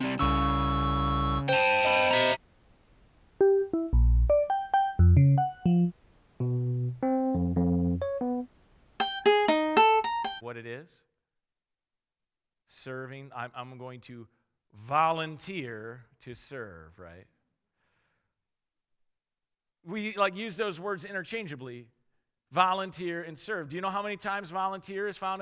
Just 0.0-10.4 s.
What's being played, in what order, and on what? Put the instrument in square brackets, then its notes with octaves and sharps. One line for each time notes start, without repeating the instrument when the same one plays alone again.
[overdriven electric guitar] C3 G3
[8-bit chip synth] C2 C#6 E6 [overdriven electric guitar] C#3
[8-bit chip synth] C5 [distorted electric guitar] G5 A5
[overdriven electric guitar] D#5 B5
[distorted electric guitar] E5 A#5
[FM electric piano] G4
E4
A#1
D5
G5
G5
F2
C#3
F#5
F3
[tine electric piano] B2
C4
F2
F2
C#5
B3
[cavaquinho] G5
G#4
D#4
A4
A#5
G5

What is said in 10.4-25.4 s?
what it is? Serving. I'm, I'm going to volunteer to serve, right? We like use those words interchangeably volunteer and serve. Do you know how many times volunteer is found